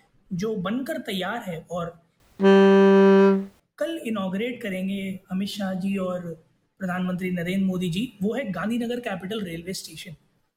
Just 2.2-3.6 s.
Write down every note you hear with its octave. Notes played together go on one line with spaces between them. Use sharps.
G3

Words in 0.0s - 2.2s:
जो बनकर तैयार है और